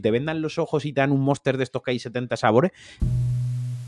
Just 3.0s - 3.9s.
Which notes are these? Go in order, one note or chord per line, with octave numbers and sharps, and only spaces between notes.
B2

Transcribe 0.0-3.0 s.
te vendan los ojos y te dan un monster de estos que hay 70 sabores,